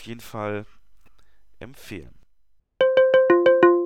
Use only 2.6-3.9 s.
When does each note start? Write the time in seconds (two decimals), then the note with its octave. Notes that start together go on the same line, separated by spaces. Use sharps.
2.81 C5
2.97 C5
3.14 C5
3.30 F4
3.46 C5
3.63 F4